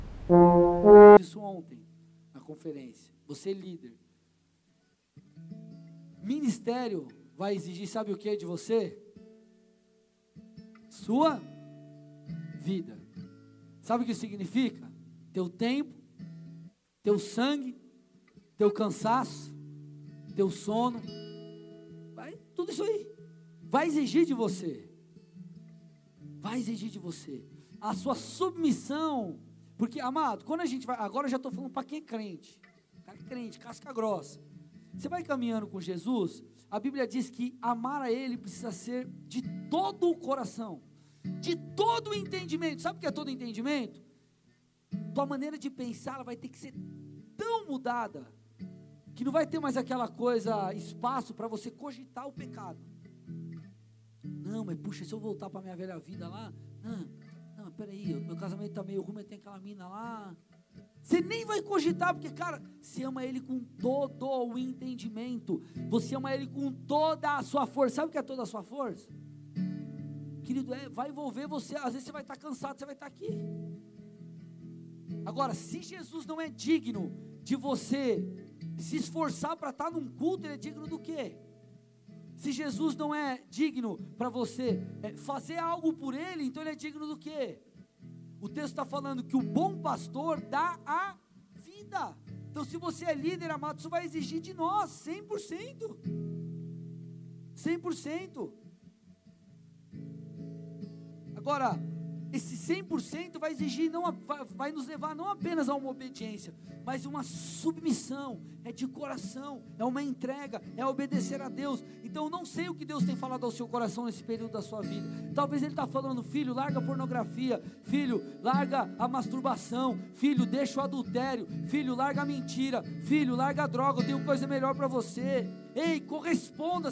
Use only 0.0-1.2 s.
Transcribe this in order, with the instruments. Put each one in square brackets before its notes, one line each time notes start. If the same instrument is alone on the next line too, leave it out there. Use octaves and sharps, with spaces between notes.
[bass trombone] F3
G#3